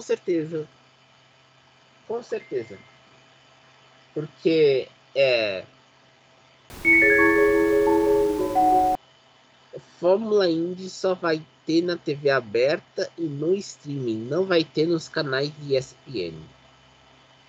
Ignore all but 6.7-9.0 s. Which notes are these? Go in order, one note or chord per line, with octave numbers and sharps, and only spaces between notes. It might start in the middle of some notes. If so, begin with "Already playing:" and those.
E4 C#7
B6
G#4 C#5 A6
G#6
E4 C#6
G#4 C#5
E4
G#4 C#5
E4 A5
G#4 C#5
D#4
F#4 C#5
D#4 F#5
F#4 C#5